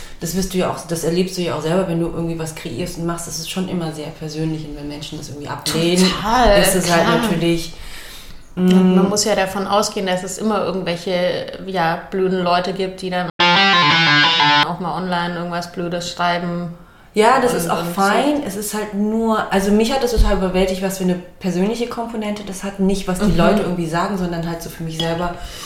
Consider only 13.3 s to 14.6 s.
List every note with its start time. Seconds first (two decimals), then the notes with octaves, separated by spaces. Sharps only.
13.40 F3
13.56 G3
13.73 F3
13.82 D3
13.90 E3
14.07 D3
14.23 E3
14.39 D3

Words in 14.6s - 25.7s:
auch mal online irgendwas Blödes schreiben. Ja, das ist auch fein. Es ist halt nur, also mich hat das total überwältigt, was für eine persönliche Komponente das hat. Nicht, was die Mhm. Leute irgendwie sagen, sondern halt so für mich selber